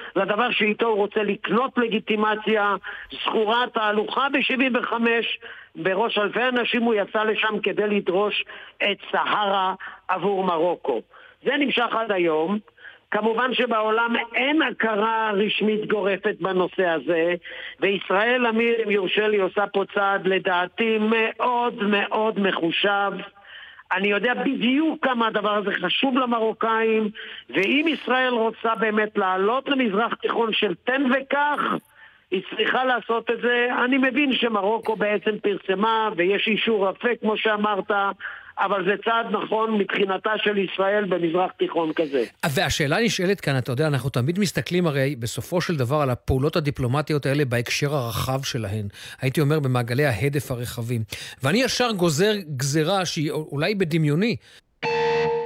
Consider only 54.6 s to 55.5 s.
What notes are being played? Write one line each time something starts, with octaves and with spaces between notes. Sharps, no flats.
D#2 A#4 A5